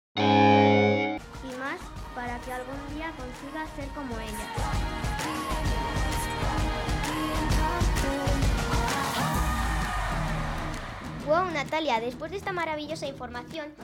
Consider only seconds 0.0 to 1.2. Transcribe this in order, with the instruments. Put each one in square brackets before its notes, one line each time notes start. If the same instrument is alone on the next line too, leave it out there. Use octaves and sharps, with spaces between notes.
[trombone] G#2 [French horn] C#4 [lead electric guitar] F#5 G#5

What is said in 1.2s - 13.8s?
y más para que algún día consiga ser como ellas. Wow, Natalia, después de esta maravillosa información,